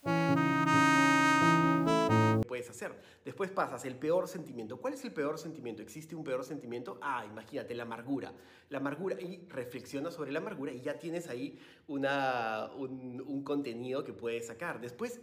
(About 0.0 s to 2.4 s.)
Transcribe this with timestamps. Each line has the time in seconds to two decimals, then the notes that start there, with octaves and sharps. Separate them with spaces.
0.05 E3 C#4
0.28 C#3
0.36 D#4
0.50 E3
0.66 D#4
0.73 C#3
0.95 C#4
1.18 C#4
1.41 E3
1.63 C#4
1.86 A3 E4
2.08 A2 D#4